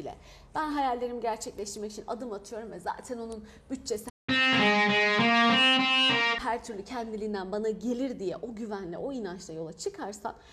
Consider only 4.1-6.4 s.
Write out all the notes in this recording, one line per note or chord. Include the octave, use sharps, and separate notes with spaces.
C4
A#3
G#3
G#3
A#3
C4
C4
A#3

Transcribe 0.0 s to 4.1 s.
bile ben hayallerimi gerçekleştirmek için adım atıyorum ve zaten onun bütçesi